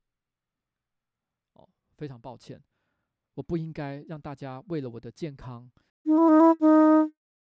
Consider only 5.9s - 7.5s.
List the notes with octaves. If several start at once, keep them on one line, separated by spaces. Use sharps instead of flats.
D#4
E4
D#4
E4
D#4